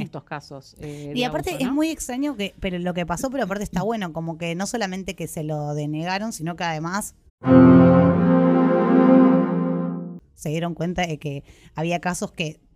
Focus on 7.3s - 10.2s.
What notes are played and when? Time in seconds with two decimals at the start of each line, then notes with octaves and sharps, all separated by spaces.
7.44 A1 F#2 C3 F3 C4 C#4
8.11 F3 G3 G#3 A#3 C4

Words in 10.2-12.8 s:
se dieron cuenta de que había casos que